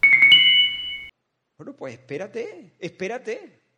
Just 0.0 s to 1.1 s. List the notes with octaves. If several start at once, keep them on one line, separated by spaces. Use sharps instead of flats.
C#7
C7
C#7
F#7